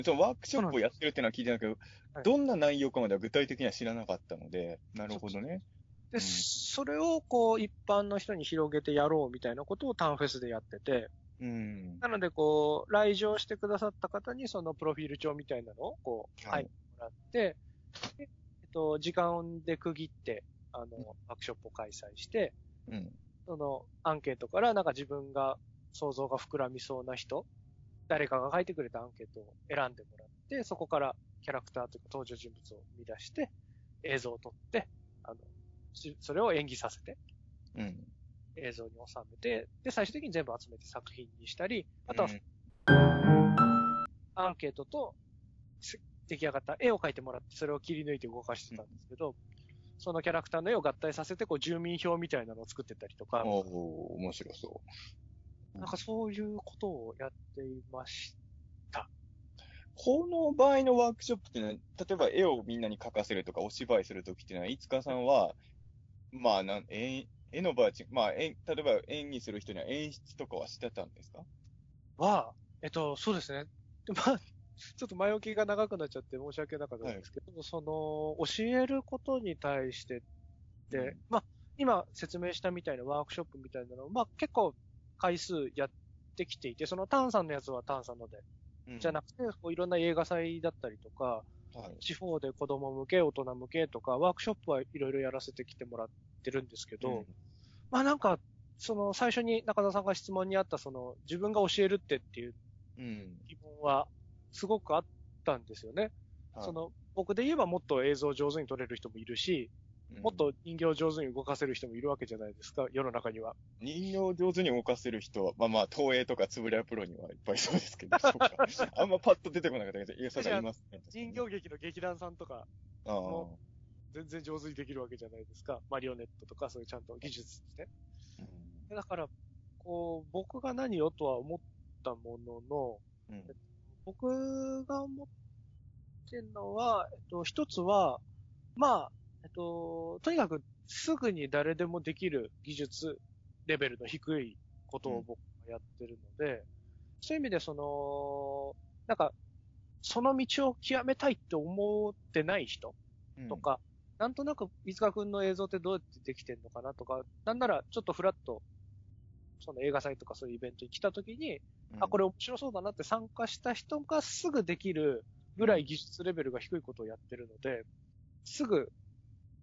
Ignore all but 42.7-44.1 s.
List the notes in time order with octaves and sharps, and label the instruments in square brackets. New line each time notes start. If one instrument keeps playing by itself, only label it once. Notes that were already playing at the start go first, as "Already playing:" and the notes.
[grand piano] E2 C#3 E3 G6
G#2 D#3
A#2 E6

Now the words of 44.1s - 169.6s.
アンケートとせ出来上がった絵を描いてもらって、それを切り抜いて動かしてたんですけど、そのキャラクターの絵を合体させて、こう、住民票みたいなのを作ってったりとか、おお面白そう。なんかそういうことをやっていましこの場合のワークショップっていうのは、例えば絵をみんなに描かせるとかお芝居するときっていうのは、いつかさんは、まあ、なん、絵、絵の場合まあ、え例えば演技する人には演出とかはしてたんですか？た。は、えっと、そうですね。で まあ、ちょっと前置きが長くなっちゃって申し訳なかったんですけど、その、教えることに対してって、うんまあ、今説明したみたいなワークショップみたいなのを、まあ結構回数やってきていて、そのタンさんのやつはタンさんので、うんじゃなくて、こういろんな映画祭だったりとか、はい。地方で子供向け、大人向けとか、ワークショップはいろいろやらせてきてもらってるんですけど、うんまあなんか、その最初に中田さんが質問にあったその自分が教えるってっていううん。疑問はすごくあったんですよね。はいその僕で言えばもっと映像上手に撮れる人もいるし、もっ、と人形を上手に動かせる人もいるわけじゃないですか、世の中には。うん人形を上手に動かせる人は、まあまあ、東映とかつぶれやプロにはいっぱいそうですけど、 そうかあんまパッと出てこなかったけど、いや、そうか、いますね。人形劇の劇団さんとか。も全然上手にできるわけじゃないですか。マリオネットとかそういうちゃんと技術ですね。うんだから、こう、僕が何をとは思ったものの、うん。僕が思ってるのは、えっと、一つは、まあ、えっと、とにかくすぐに誰でもできる技術レベルの低いことを僕はやってるので、そういう意味でその、なんか、その道を極めたいって思ってない人うん。と、か、なんとなく、飯塚くんの映像ってどうやってできてんのかなとか、なんならちょっとフラッと、その映画祭とかそういうイベントに来た時に、あ、これ面白そうだなって参加した人がすぐできるぐらい技術レベルが低いことをやってるので、すぐ